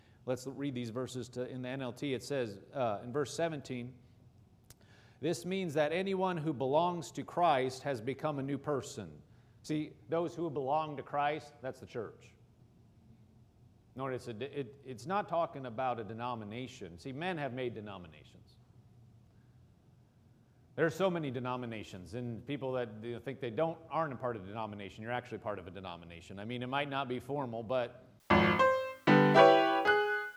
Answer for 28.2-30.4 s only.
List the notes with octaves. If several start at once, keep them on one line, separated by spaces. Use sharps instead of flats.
G#1 F2
C5
D3 G3 B3
E4 G4 B4 C#5
G#4 F#6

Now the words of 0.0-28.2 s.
let's read these verses to, in the NLT. It says uh, in verse 17, this means that anyone who belongs to Christ has become a new person. See, those who belong to Christ, that's the church. Notice it, it, it's not talking about a denomination. See, men have made denominations. There are so many denominations, and people that you know, think they don't aren't a part of a denomination. You're actually part of a denomination. I mean, it might not be formal, but